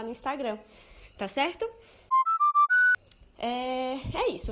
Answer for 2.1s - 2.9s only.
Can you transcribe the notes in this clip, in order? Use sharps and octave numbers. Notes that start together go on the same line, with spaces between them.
C6
E6
D6
D6
F#6